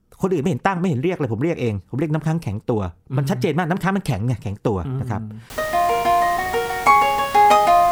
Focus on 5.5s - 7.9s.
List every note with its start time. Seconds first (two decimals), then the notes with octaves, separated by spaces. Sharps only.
5.58 D#5
5.73 F4
5.89 A#4
6.05 F4
6.22 D#5
6.38 F#4
6.53 A#4
6.70 F#4
6.86 G#4 C#6
7.02 C#5
7.18 C#5
7.34 G#4
7.50 D#5 D#6
7.67 F4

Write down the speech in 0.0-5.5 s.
คนอื่นไม่เห็นตั้งไม่เห็นเรียกเลยผมเรียกเองผมเรียกน้ำค้างแข็งตัวมันชัดเจนมากน้ำค้างมันแข็งเนี่ยแข็งตัวนะครับ